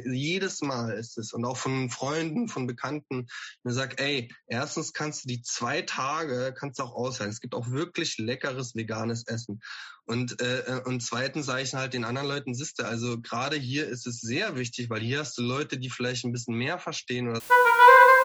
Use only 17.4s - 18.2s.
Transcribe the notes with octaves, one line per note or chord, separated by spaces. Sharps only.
B4
A#4
B4
C5
B4
C5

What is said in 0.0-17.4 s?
Jedes Mal ist es. Und auch von Freunden, von Bekannten, mir sagt, ey, erstens kannst du die zwei Tage, kannst du auch aushalten. Es gibt auch wirklich leckeres veganes Essen. Und, äh, und zweitens sage ich halt den anderen Leuten, siehste, also gerade hier ist es sehr wichtig, weil hier hast du Leute, die vielleicht ein bisschen mehr verstehen oder